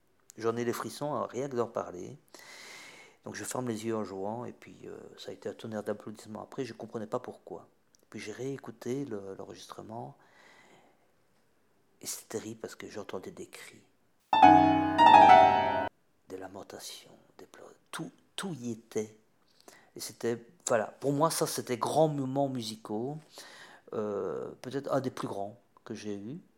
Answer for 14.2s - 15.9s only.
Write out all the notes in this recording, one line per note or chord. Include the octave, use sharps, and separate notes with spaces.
A5
F#2 D#3 F#5 G#5
A#5
A5
G#5
G5
E5 F#5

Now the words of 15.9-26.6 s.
des lamentations, des pleurs. Tout, tout y était. Et c'était, voilà, pour moi, ça, c'était grands moments musicaux. Euh, peut-être un des plus grands que j'ai eu.